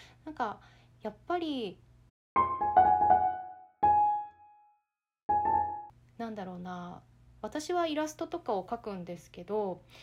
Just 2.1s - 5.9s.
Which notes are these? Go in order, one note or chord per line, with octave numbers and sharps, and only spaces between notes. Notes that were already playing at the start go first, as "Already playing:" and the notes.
C6
G#5
F#5
G#5
G#5
F#5
G#5
G#5
A5
G#5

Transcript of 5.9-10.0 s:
なんだろうな私はイラストとかを描くんですけど、